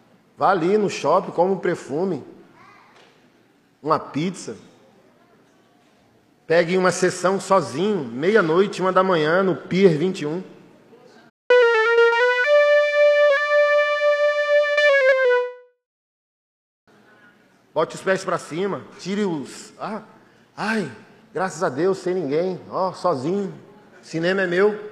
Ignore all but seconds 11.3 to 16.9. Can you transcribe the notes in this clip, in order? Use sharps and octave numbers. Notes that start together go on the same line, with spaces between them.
B4
A#4
A4
A#4
A#4
A#4
B4
D5
C#5
D5
D5
C#5
C5
C#5
C5
B4